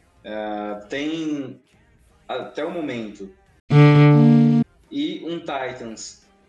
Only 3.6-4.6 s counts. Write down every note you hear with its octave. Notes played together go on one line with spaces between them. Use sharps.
D3
A#3